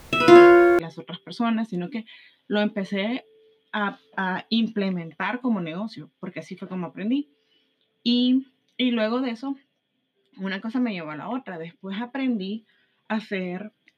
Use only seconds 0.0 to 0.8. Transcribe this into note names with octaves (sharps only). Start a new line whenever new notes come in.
E5
B4
F4
C#5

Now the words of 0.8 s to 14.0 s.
las otras personas, sino que lo empecé a, implementar como negocio, porque así fue como aprendí. Y, y luego de eso, una cosa me llevó a la otra. Después aprendí a hacer